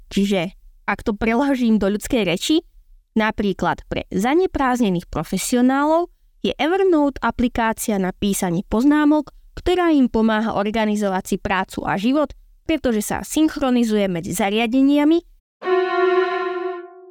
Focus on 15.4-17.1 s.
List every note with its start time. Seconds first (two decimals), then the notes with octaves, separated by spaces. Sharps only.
15.62 F4 F#4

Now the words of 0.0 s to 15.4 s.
Čiže ak to preložím do ľudskej reči, napríklad pre zanepráznených profesionálov je Evernote aplikácia na písanie poznámok, ktorá im pomáha organizovať si prácu a život, pretože sa synchronizuje medzi zariadeniami